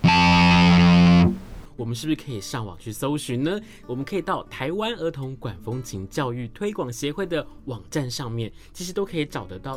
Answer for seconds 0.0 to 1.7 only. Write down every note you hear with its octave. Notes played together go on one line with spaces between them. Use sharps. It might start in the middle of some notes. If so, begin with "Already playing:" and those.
F2 A5